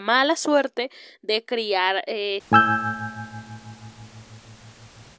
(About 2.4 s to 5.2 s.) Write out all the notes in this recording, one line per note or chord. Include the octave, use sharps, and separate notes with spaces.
A2 G#5 E6 G6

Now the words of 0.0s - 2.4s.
mala suerte de criar eh,